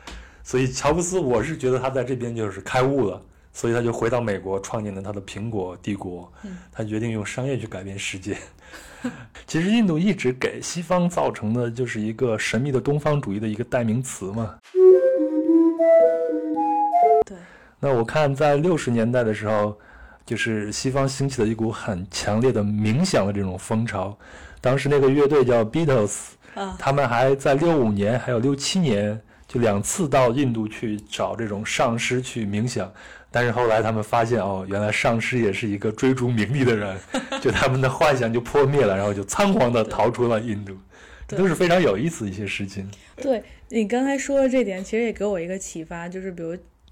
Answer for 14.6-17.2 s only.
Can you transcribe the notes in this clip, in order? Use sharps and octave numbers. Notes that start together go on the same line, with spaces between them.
F#4
C5
D#4
E4
E5
B4
D#4
G#5
F5
A4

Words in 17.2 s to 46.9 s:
对。那我看在六十年代的时候，就是西方兴起了一股很强烈的冥想的这种风潮。当时那个乐队叫 Beatles，啊他们还在六五年还有六七年。就两次到印度去找这种上师去冥想，但是后来他们发现哦，原来上师也是一个追逐名利的人，就他们的幻想就破灭了，然后就仓皇的逃出了印度，这都是非常有意思的一些事情。对你刚才说的这点，其实也给我一个启发，就是比如